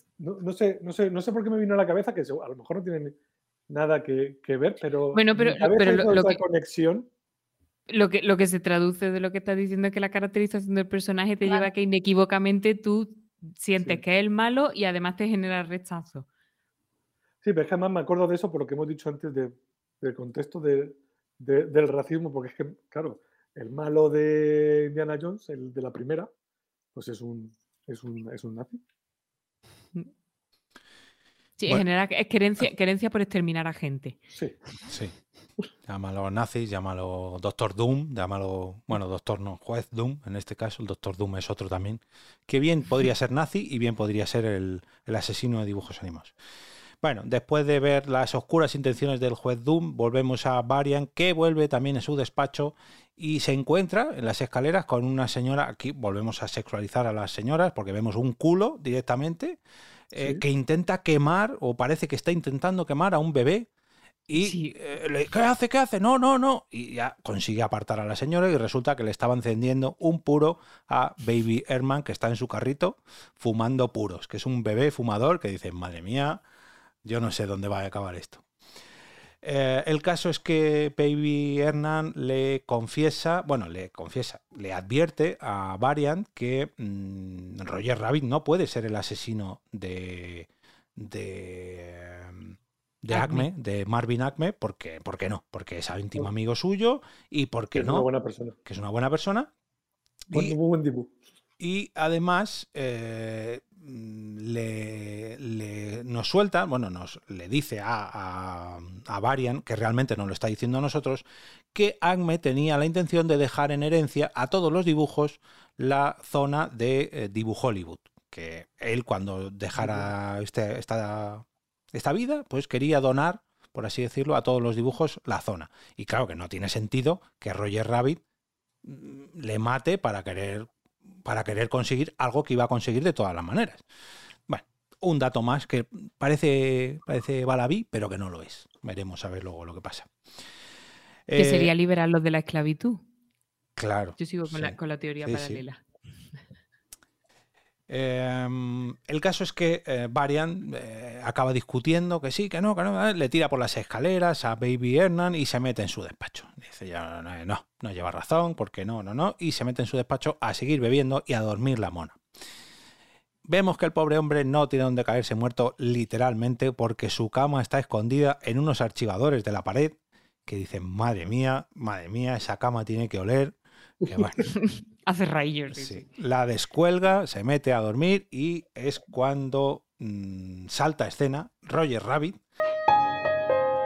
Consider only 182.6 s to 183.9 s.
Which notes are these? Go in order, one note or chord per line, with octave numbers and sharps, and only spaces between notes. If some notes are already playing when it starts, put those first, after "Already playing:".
Already playing: D#5
G#5
D#5
C5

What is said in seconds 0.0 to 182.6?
no, no, sé, no, sé, no sé por qué me vino a la cabeza, que a lo mejor no tiene nada que, que ver, pero, bueno, pero, pero lo, lo que, conexión. Lo que, lo que se traduce de lo que estás diciendo es que la caracterización del personaje te claro. lleva a que inequívocamente tú sientes sí. que es el malo y además te genera rechazo. Sí, pero es que además me acuerdo de eso por lo que hemos dicho antes de, del contexto de, de, del racismo, porque es que, claro, el malo de Indiana Jones, el de la primera, pues es un, es un, es un nazi. Sí, bueno. genera es querencia, querencia por exterminar a gente. Sí. Sí. Llámalo nazis, llámalo Doctor Doom, llámalo, bueno, Doctor no, Juez Doom, en este caso, el Doctor Doom es otro también, que bien podría ser nazi y bien podría ser el, el asesino de dibujos animados. Bueno, después de ver las oscuras intenciones del juez Doom, volvemos a Varian, que vuelve también en su despacho y se encuentra en las escaleras con una señora. Aquí volvemos a sexualizar a las señoras porque vemos un culo directamente eh, ¿Sí? que intenta quemar o parece que está intentando quemar a un bebé. Y sí. eh, le, ¿qué hace? ¿Qué hace? No, no, no. Y ya consigue apartar a la señora y resulta que le estaba encendiendo un puro a Baby Herman que está en su carrito fumando puros, que es un bebé fumador que dice, madre mía, yo no sé dónde va a acabar esto. Eh, el caso es que Baby Hernán le confiesa, bueno, le confiesa, le advierte a Variant que mmm, Roger Rabbit no puede ser el asesino de. de. de Acme, de Marvin Acme, porque, porque no, porque es íntimo amigo suyo y porque que no. Es una buena persona. Que es una buena persona. Buen, y, buen dibujo. y además, eh, mm, le, le- nos suelta, bueno, nos le dice a, a, a Varian, que realmente nos lo está diciendo a nosotros, que Acme tenía la intención de dejar en herencia a todos los dibujos la zona de eh, Dibujo Hollywood. Que él, cuando dejara este- esta, esta vida, pues quería donar, por así decirlo, a todos los dibujos la zona. Y claro que no tiene sentido que Roger Rabbit mm, le mate para querer para querer conseguir algo que iba a conseguir de todas las maneras. Bueno, un dato más que parece, parece balabí, pero que no lo es. Veremos a ver luego lo que pasa. Que Eh, sería liberarlos de la esclavitud. Claro. Yo sigo con, sí. la, con la teoría Sí, paralela. Eh, el caso es que eh, Varian eh, acaba discutiendo que sí, que no, que no, le tira por las escaleras a Baby Hernan y se mete en su despacho. Dice ya, no, no, no lleva razón, porque no, no, no, y se mete en su despacho a seguir bebiendo y a dormir la mona. Vemos que el pobre hombre no tiene donde caerse muerto literalmente porque su cama está escondida en unos archivadores de la pared que dicen, madre mía, madre mía, esa cama tiene que oler. Que bueno, Hace rayos. Sí. La descuelga, se mete a dormir y es cuando mm, salta a escena Roger Rabbit,